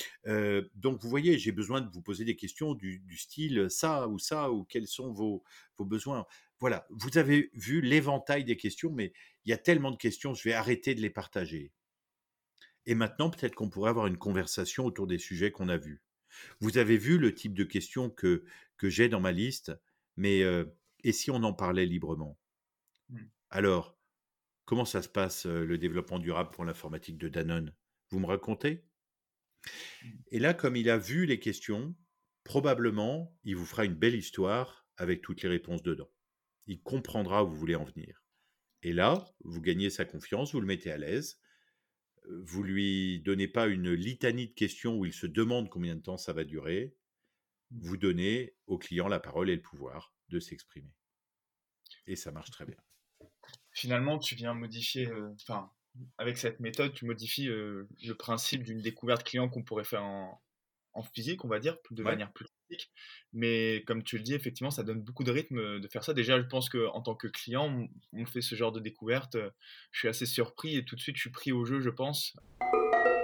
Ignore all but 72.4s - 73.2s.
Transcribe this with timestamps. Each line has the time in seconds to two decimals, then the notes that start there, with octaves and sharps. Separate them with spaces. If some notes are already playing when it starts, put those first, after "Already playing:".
72.61 F#5
72.73 A4
72.93 F5
73.05 B4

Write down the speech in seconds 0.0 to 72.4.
Donc vous voyez, j'ai besoin de vous poser des questions du, du, style ça ou ça ou quels sont vos, vos besoins. Voilà, vous avez vu l'éventail des questions, mais il y a tellement de questions, je vais arrêter de les partager. Et maintenant, peut-être qu'on pourrait avoir une conversation autour des sujets qu'on a vus. Vous avez vu le type de questions que, que j'ai dans ma liste, mais euh, et si on en parlait librement? Mmh. Alors, comment ça se passe euh, le développement durable pour l'informatique de Danone? Vous me racontez? Et là, comme il a vu les questions, probablement, il vous fera une belle histoire avec toutes les réponses dedans il comprendra où vous voulez en venir. Et là, vous gagnez sa confiance, vous le mettez à l'aise, vous lui donnez pas une litanie de questions où il se demande combien de temps ça va durer, vous donnez au client la parole et le pouvoir de s'exprimer. Et ça marche très bien. Finalement, tu viens modifier, euh, enfin, avec cette méthode, tu modifies euh, le principe d'une découverte client qu'on pourrait faire en, physique, on va dire, de manière plus mais comme tu le dis, effectivement, ça donne beaucoup de rythme euh, de faire ça. Déjà, je pense qu'en tant que client, on fait ce genre de découverte. Euh, je suis assez surpris et tout de suite, je suis pris au jeu, je pense.